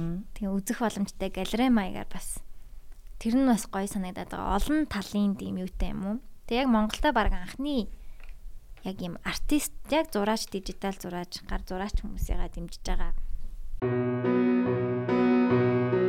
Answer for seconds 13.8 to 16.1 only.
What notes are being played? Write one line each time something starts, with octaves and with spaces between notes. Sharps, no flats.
B2
F#3 B3
B2
F#3 B3
B2
F#3